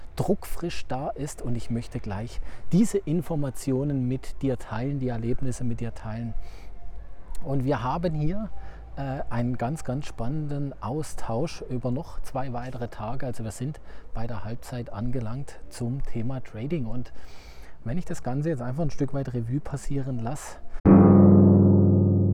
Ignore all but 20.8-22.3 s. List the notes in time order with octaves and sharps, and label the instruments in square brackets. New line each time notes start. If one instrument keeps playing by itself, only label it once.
[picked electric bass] G2 C#3 F3